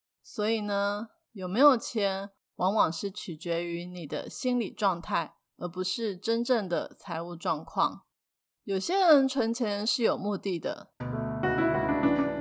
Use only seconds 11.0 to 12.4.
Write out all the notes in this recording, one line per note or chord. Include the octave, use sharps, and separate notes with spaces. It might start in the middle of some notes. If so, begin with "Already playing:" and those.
Already playing: D2 B2
A3
C#2 F#4
E4
C#2 F#4
D4
E3 D4
D4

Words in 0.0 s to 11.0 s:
所以呢，有没有钱，往往是取决于你的心理状态，而不是真正的财务状况。有些人存钱是有目的的。